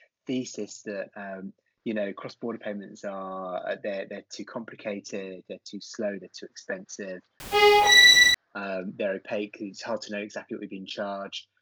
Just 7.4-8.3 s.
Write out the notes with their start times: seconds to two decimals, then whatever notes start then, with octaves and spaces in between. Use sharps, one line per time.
7.53 G#4
7.85 B6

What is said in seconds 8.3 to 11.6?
um, they're opaque. It's hard to know exactly what we're being charged.